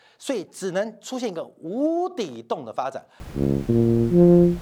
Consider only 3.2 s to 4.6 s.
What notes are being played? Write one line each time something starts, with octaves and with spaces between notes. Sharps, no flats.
C#2
A#2
F3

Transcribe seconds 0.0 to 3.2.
所以只能出现一个无底洞的发展。